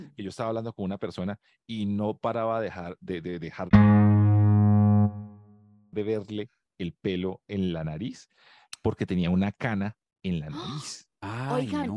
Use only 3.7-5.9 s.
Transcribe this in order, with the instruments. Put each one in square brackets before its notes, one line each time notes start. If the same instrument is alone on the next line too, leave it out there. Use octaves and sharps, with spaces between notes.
[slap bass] G#2 G#3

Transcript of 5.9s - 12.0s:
de verle el pelo en la nariz porque tenía una cana en la nariz. Ay, Oigan, no.